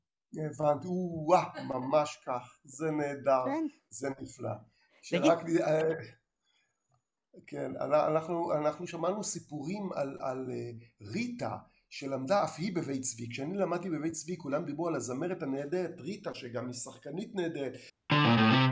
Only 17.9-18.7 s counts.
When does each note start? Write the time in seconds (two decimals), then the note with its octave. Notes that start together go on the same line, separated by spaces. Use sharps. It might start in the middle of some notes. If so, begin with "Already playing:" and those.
18.11 D3
18.25 A#2
18.38 A2
18.50 C3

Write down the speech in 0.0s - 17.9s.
הבנתי, וואה, ממש כך, זה נהדר, כן. זה נפלא. שרק... אה, כן, אנחנו, אנחנו שמענו סיפורים על, על אה, ריטה שלמדה אף היא בבית צבי. כשאני למדתי בבית צבי כולם דיברו על הזמרת הנהדרת ריטה שגם היא שחקנית נהדרת